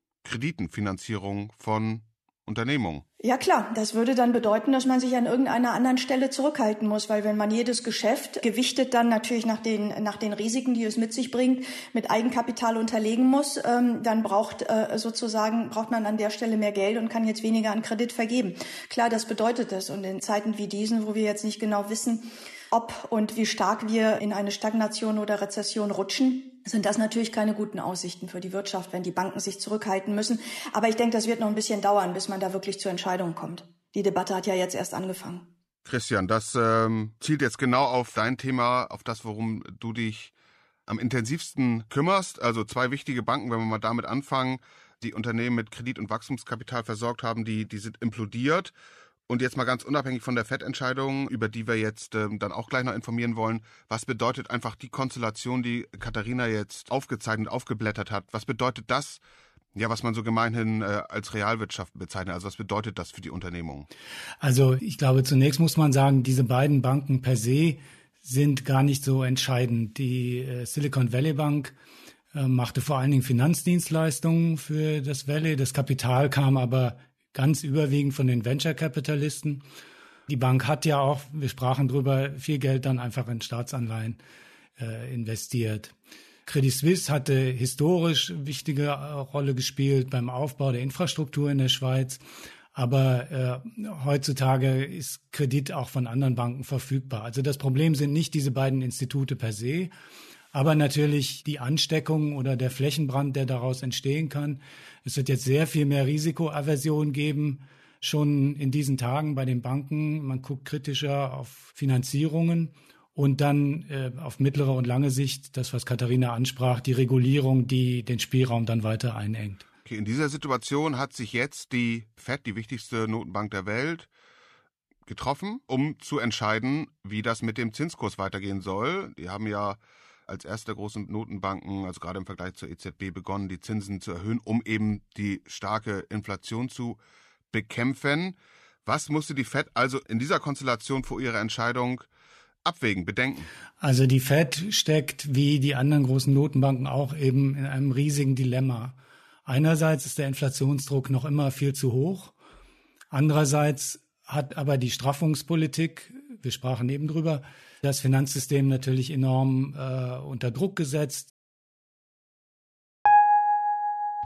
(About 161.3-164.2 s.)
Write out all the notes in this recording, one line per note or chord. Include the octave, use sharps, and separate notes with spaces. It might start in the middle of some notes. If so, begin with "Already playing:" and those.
G#5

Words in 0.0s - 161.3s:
Krediten, Finanzierung von Unternehmung. Ja klar, das würde dann bedeuten, dass man sich an irgendeiner anderen Stelle zurückhalten muss, weil wenn man jedes Geschäft gewichtet dann natürlich nach den nach den Risiken, die es mit sich bringt, mit Eigenkapital unterlegen muss, ähm, dann braucht äh, sozusagen braucht man an der Stelle mehr Geld und kann jetzt weniger an Kredit vergeben. Klar, das bedeutet das und in Zeiten wie diesen, wo wir jetzt nicht genau wissen, ob und wie stark wir in eine Stagnation oder Rezession rutschen, sind das natürlich keine guten Aussichten für die Wirtschaft, wenn die Banken sich zurückhalten müssen. Aber ich denke, das wird noch ein bisschen dauern, bis man da wirklich zur Entscheidung kommt. Die Debatte hat ja jetzt erst angefangen. Christian, das ähm, zielt jetzt genau auf dein Thema, auf das, worum du dich am intensivsten kümmerst. Also zwei wichtige Banken, wenn wir mal damit anfangen, die Unternehmen mit Kredit- und Wachstumskapital versorgt haben, die, die sind implodiert. Und jetzt mal ganz unabhängig von der FED-Entscheidung, über die wir jetzt ähm, dann auch gleich noch informieren wollen, was bedeutet einfach die Konstellation, die Katharina jetzt aufgezeichnet, aufgeblättert hat? Was bedeutet das, ja, was man so gemeinhin äh, als Realwirtschaft bezeichnet? Also was bedeutet das für die Unternehmung? Also ich glaube, zunächst muss man sagen, diese beiden Banken per se sind gar nicht so entscheidend. Die äh, Silicon Valley Bank äh, machte vor allen Dingen Finanzdienstleistungen für das Valley. Das Kapital kam aber ganz überwiegend von den Venture-Kapitalisten. Die Bank hat ja auch, wir sprachen drüber, viel Geld dann einfach in Staatsanleihen äh, investiert. Credit Suisse hatte historisch wichtige äh, Rolle gespielt beim Aufbau der Infrastruktur in der Schweiz. Aber äh, heutzutage ist Kredit auch von anderen Banken verfügbar. Also das Problem sind nicht diese beiden Institute per se, aber natürlich die Ansteckung oder der Flächenbrand, der daraus entstehen kann. Es wird jetzt sehr viel mehr Risikoaversion geben, schon in diesen Tagen bei den Banken. Man guckt kritischer auf Finanzierungen und dann äh, auf mittlere und lange Sicht, das, was Katharina ansprach, die Regulierung, die den Spielraum dann weiter einengt. Okay, in dieser Situation hat sich jetzt die Fed, die wichtigste Notenbank der Welt, getroffen, um zu entscheiden, wie das mit dem Zinskurs weitergehen soll. Die haben ja als erste großen Notenbanken, also gerade im Vergleich zur EZB, begonnen, die Zinsen zu erhöhen, um eben die starke Inflation zu bekämpfen. Was musste die Fed also in dieser Konstellation vor ihrer Entscheidung abwägen, bedenken? Also die Fed steckt wie die anderen großen Notenbanken auch eben in einem riesigen Dilemma. Einerseits ist der Inflationsdruck noch immer viel zu hoch. Andererseits hat aber die Straffungspolitik, wir sprachen eben drüber, das Finanzsystem natürlich enorm äh, unter Druck gesetzt.